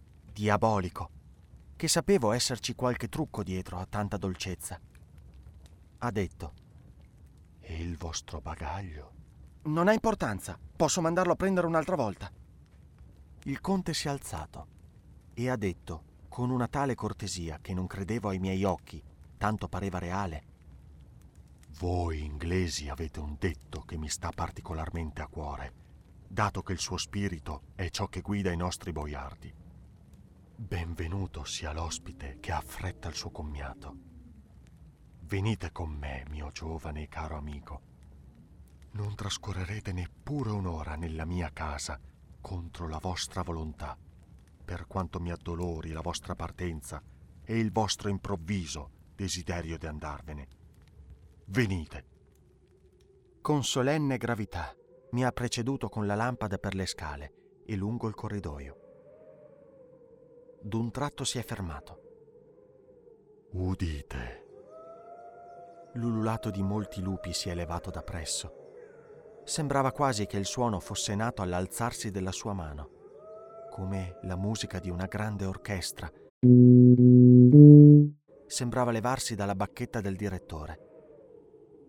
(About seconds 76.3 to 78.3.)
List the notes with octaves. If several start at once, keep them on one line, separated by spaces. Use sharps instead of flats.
B2
B2
D3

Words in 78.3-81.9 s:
sembrava levarsi dalla bacchetta del direttore.